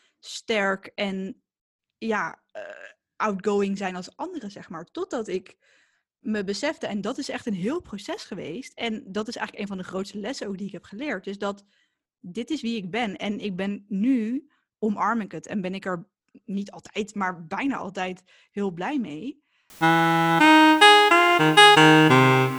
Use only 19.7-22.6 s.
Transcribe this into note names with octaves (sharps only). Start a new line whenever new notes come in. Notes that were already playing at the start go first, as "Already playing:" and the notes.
E3
D#4
G#4
F4
D#3
G#4
D#3
C3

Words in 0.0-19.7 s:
sterk en ja, eh, outgoing zijn als anderen, zeg maar. Totdat ik me besefte, en dat is echt een heel proces geweest. En dat is eigenlijk een van de grootste lessen ook die ik heb geleerd. Is dat dit is wie ik ben. En ik ben nu, omarm ik het. En ben ik er niet altijd, maar bijna altijd heel blij mee.